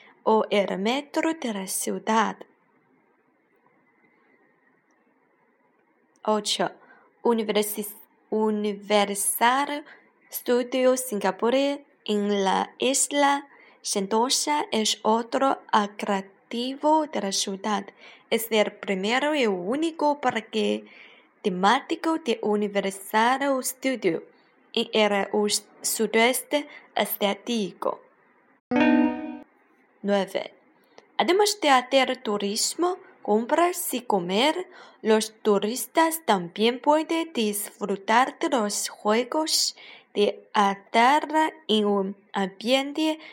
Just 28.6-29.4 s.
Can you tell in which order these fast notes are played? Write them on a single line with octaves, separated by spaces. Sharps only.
B3 D4 D#4